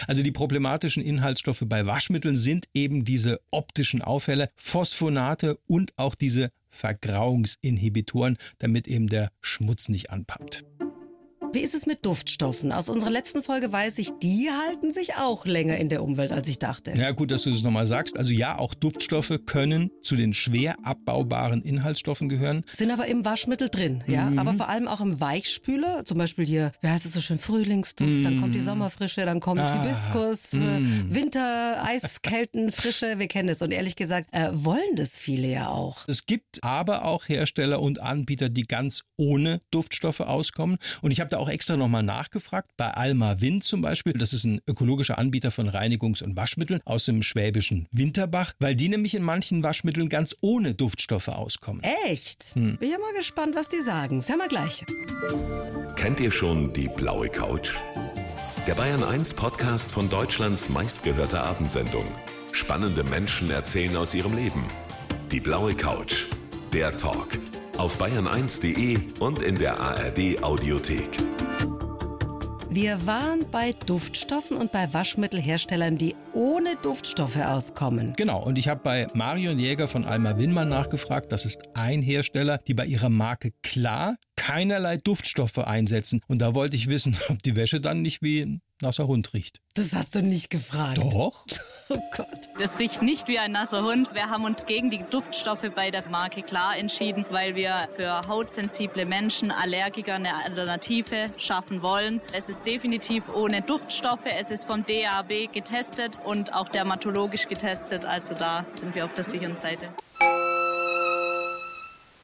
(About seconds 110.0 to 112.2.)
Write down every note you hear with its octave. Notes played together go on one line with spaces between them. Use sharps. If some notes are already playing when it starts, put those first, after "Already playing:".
F3 G#5 E6